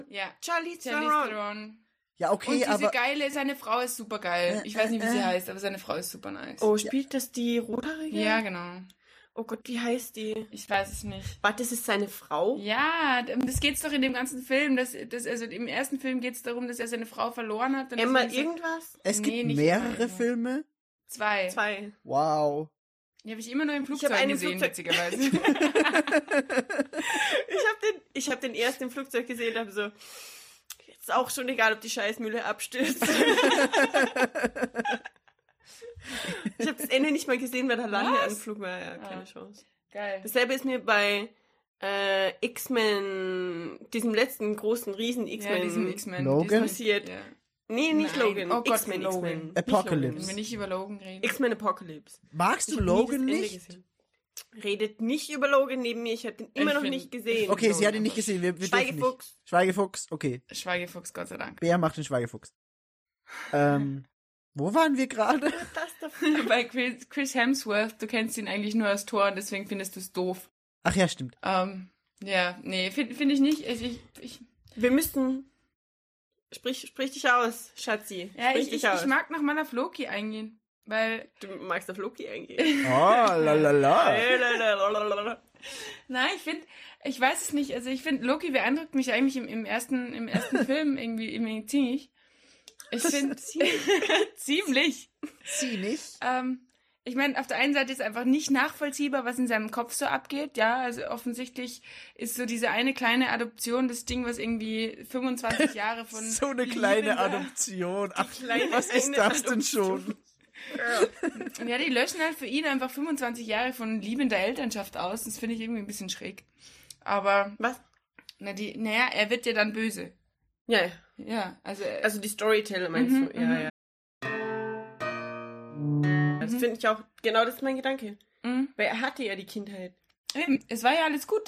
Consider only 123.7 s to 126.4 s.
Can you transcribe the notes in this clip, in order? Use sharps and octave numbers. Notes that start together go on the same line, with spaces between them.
C3 A3
A#2 D#5
D3
F#3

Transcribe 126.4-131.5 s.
Das mhm. finde ich auch, genau das ist mein Gedanke. mhm. Weil er hatte ja die Kindheit. Eben, es war ja alles gut.